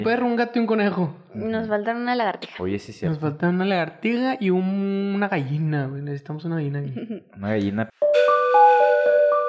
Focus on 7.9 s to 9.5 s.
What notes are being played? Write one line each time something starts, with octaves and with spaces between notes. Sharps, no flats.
D5
B4
D6
G#5
D5
D5
D6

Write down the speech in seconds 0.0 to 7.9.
perro, un gato y un conejo. Nos falta una lagartija. Oye, sí, sí. Nos falta una lagartija y un- una gallina, güey. Necesitamos una gallina aquí. Una gallina